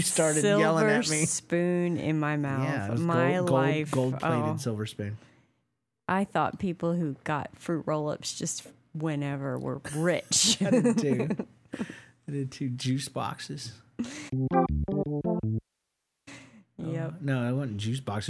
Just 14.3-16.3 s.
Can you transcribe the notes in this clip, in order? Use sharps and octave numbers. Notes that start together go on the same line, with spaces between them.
C3
F3 C4 G4
D2
D3 G3
D3
F3 A3
A2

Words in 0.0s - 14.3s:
started yelling at silver me. spoon in my mouth. Yeah, my gold, life. gold, plated oh, silver spoon. I thought people who got fruit roll-ups just whenever were rich. I did too. I did two juice boxes.